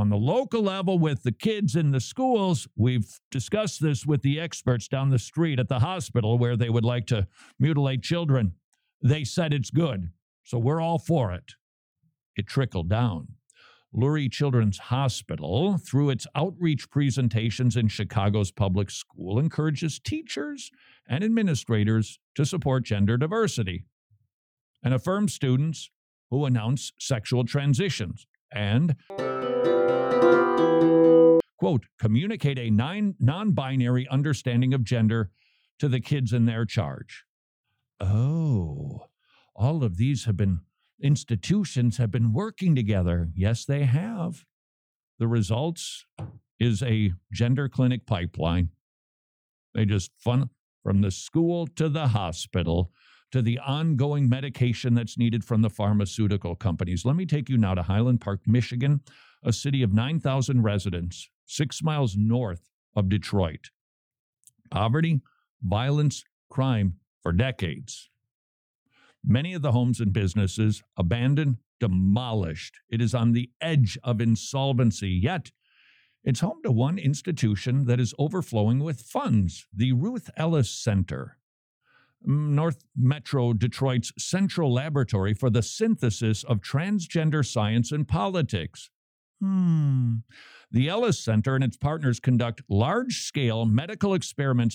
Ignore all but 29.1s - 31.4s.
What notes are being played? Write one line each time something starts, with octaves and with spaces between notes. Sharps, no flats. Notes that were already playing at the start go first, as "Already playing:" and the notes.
Already playing: G3
C3 A4
B3
G3 F4
C3
B3 G4
F4
B3 G4
E3 E4
E3
B3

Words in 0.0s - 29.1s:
on the local level with the kids in the schools, we've discussed this with the experts down the street at the hospital where they would like to mutilate children. They said it's good. So, we're all for it. It trickled down. Lurie Children's Hospital, through its outreach presentations in Chicago's public school, encourages teachers and administrators to support gender diversity and affirm students who announce sexual transitions and,